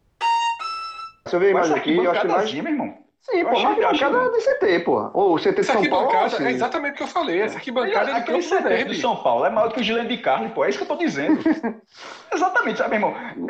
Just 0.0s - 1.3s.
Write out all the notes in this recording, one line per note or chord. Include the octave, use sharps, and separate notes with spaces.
A#5
E6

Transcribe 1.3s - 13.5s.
Se eu ver imagem aqui, eu achei mais. Meu irmão. Sim, pô, mas arquibancada de CT, pô. Ou CT de São Paulo. Assim. É exatamente o que eu falei. Essa arquibancada é de Aquele CT do São Paulo é maior do que o Gilene de Carne, pô. É isso que eu tô dizendo. exatamente, sabe, meu irmão?